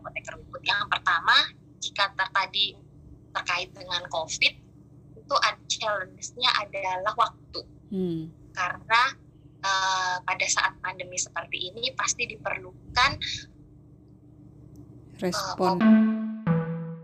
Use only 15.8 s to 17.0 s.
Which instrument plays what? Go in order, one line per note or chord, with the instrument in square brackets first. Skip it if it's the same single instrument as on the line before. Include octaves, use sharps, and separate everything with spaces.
[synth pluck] A3
E3